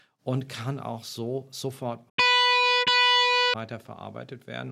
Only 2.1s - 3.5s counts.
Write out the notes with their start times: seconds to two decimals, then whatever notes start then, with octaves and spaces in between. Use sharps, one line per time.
2.19 B4
2.88 B4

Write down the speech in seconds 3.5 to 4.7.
weiterverarbeitet werden.